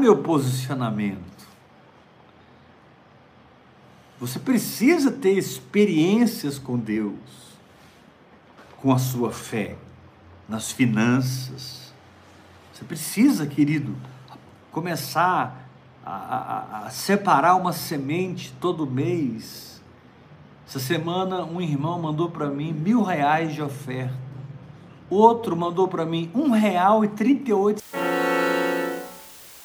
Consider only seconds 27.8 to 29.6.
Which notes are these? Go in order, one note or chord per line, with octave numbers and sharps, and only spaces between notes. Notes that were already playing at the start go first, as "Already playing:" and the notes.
F3 F#3 B3 C#4 F#4 A4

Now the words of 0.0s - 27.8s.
meu posicionamento. Você precisa ter experiências com Deus, com a sua fé, nas finanças. Você precisa, querido, começar a, a, a separar uma semente todo mês. Essa semana um irmão mandou para mim mil reais de oferta. Outro mandou para mim um real e trinta e oito